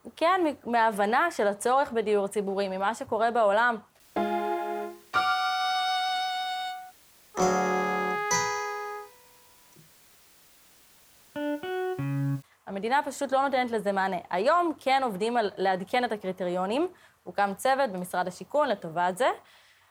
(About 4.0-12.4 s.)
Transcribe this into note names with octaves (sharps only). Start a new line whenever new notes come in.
G#3 F4 G#4
F#5 D6 F6
D2 F#3 G#4 F5
B4 G5 A#5
D4
F#4
C#3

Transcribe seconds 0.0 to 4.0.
כן, מההבנה של הצורך בדיור ציבורי, ממה שקורה בעולם.